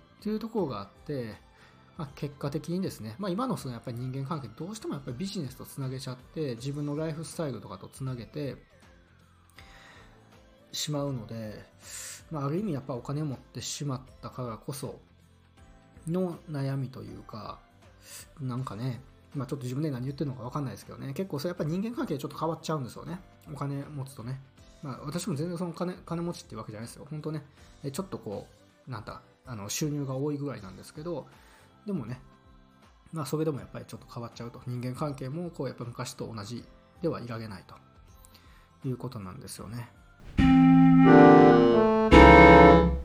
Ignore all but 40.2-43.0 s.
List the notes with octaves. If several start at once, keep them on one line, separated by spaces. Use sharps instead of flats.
E3 C4
A#2 D3 D4 G4
A3
C#2 C#3 E3 F3 D#4 A4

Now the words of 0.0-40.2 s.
ていうところがあって、まあ、結果的にですね、まあ、今のそのやっぱり人間関係どうしてもやっぱりビジネスとつなげちゃって自分のライフスタイルとかとつなげてしまうので、まあ、ある意味やっぱお金を持ってしまったからこその悩みというかなんかねまあちょっと自分で何言ってるのかわかんないですけどね、結構それやっぱり人間関係ちょっと変わっちゃうんですよね。お金持つとね。まあ私も全然その金金持ちってわけじゃないですよ。本当ね、ちょっとこう、なんだ、あの収入が多いぐらいなんですけど、でもね、まあそれでもやっぱりちょっと変わっちゃうと。人間関係もこうやっぱ昔と同じではいられないということなんですよね。